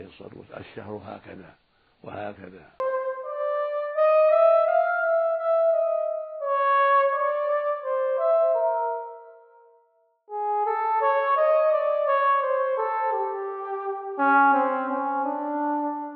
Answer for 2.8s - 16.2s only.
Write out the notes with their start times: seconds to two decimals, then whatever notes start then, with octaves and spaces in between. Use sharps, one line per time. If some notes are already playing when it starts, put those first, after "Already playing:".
Already playing: C5
3.25 D5
3.96 D#5
4.31 E5
4.66 F5
5.01 E5
5.37 E5
5.72 D#5
6.42 C#5
7.13 D5
7.84 C5
8.18 E5
8.54 A#4
10.30 G#4
10.66 A4
11.01 C#5
11.36 D#5
11.72 D5
12.07 C#5
12.42 C5
12.77 A4
13.12 G4
14.18 C#4
14.53 C4
14.89 C#4
15.24 D4